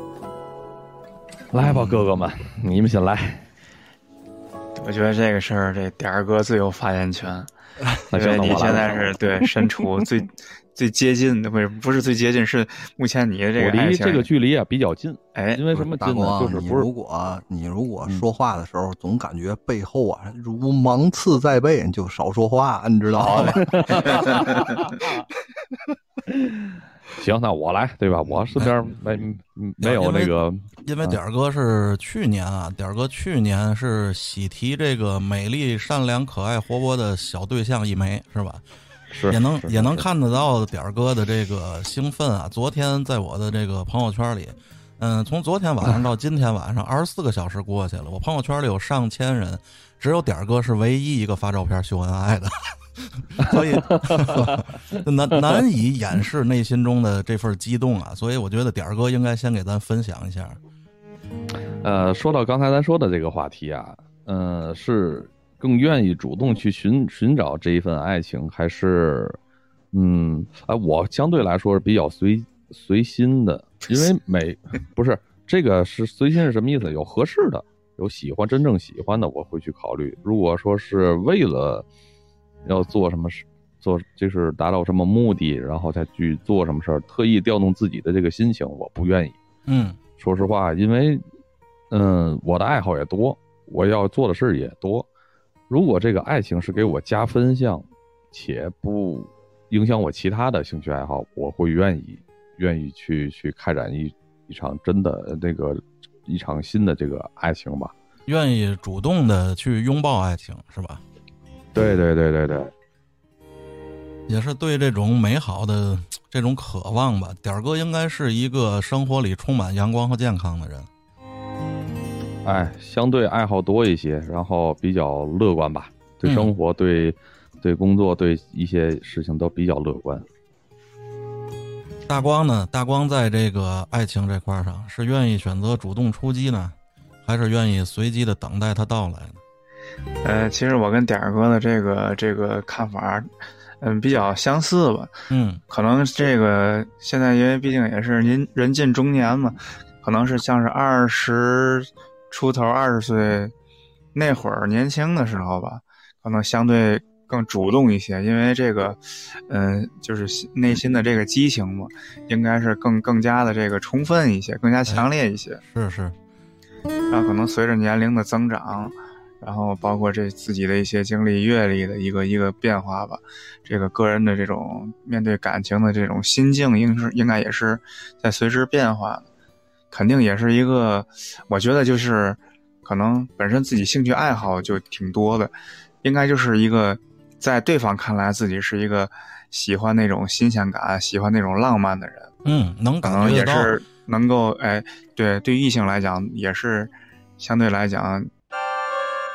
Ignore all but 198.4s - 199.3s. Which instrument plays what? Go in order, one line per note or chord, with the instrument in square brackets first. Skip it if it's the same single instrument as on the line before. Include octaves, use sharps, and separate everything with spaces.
[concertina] C5 D5 F6 [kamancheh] G5 A5
[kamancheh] C#5